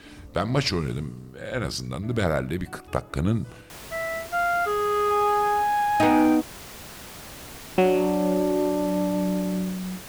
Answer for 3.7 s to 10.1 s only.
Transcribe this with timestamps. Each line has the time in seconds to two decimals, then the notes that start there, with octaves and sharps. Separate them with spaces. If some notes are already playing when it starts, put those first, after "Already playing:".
3.91 E5
4.32 F5
4.66 G#4
5.12 G#5
6.00 B3 D#4 G5
7.78 F#3 D4